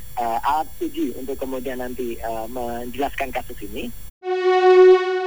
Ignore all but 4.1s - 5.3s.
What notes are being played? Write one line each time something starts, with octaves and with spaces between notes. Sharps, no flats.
F#4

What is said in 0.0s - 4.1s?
uh, alat uji untuk kemudian nanti uh, menjelaskan kasus ini